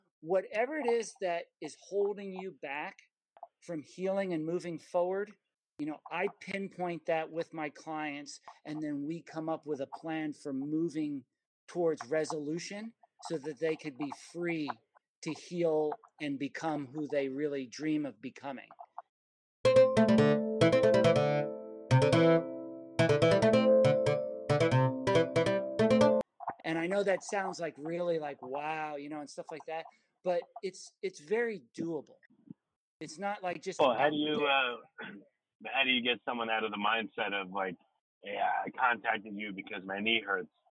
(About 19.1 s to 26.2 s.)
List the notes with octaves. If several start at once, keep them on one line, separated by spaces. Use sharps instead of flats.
C4
C4
A3
G3
D3
E3
C4
A3
G3
E3
D3
C3
D3
E3
E3
D3
E3
G3
A3
C4
D3
D3
D3
E3
C3
G3
E3
E3
G3
A3
C4
D4